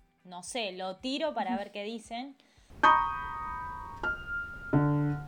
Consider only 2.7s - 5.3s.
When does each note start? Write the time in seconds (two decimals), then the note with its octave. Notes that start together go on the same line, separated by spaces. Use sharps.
2.83 A#5 B5 C#6 D#6 G6
4.03 F6
4.73 D3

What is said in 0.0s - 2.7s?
No sé, lo tiro para ver qué dicen.